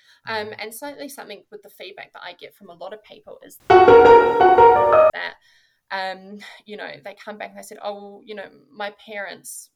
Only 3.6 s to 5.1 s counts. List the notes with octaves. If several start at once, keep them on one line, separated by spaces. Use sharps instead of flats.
F#4 F#5
A#4 A#5
A#4 A#5
F#4 F#5
A#4 A#5
D5 D6
D#5 D#6